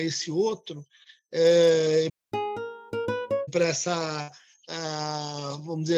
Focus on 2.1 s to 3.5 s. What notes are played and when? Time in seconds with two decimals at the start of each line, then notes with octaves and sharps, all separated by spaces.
2.33 G#4
2.56 A#4
2.93 A#4
3.08 B4
3.31 C#5